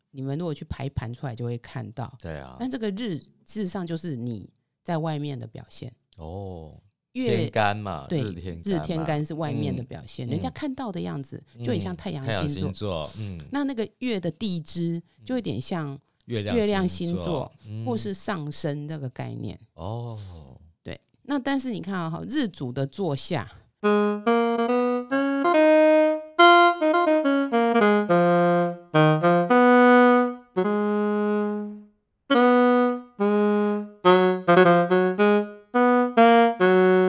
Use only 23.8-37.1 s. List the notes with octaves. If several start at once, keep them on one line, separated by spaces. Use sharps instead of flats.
G#3
A#3
A#3
B3
C#4
F4
D#4
F4
D#4
F4
D#4
C#4
A#3
A#3
G#3
F3
D#3
F3
B3
F#3
G#3
C#4
B3
G#3
F#3
F3
F#3
F3
F#3
G#3
B3
A#3
F#3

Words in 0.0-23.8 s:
你们如果去排盘出来，就会看到。对啊。但这个日，事实上就是你在外面的表现。哦。月干嘛？对，日天日天干是外面的表现，人家看到的样子就很像太阳星座。嗯。那那个月的地支就有点像月亮月亮星座，或是上升这个概念。哦。对那但是你看啊，哈，日主的坐下